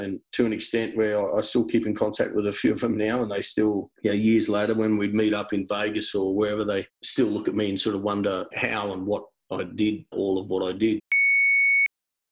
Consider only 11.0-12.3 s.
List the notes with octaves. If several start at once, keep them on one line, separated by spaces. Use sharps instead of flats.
C#7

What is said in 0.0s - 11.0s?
And to an extent where I, I, still keep in contact with a few of them now, and they still, you know, years later when we'd meet up in Vegas or wherever, they still look at me and sort of wonder how and what I did, all of what I did.